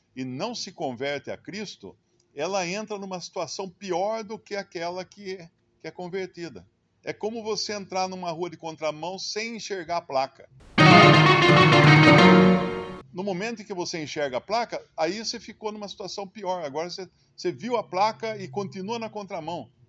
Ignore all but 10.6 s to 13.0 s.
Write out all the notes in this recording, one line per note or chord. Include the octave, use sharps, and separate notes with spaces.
D#3 F#3 D#4
F#4
F3 G#3 F4
D#4
D3 F4
D#3 F4
F#4
F4
D3 F3
F#4
D#3
D3 F4
D3
D#4
D#3
D#4
D3 F3
F#3 A#3 F4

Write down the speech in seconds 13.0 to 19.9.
No momento em que você enxerga a placa, aí você ficou numa situação pior. Agora você, você viu a placa e continua na contramão.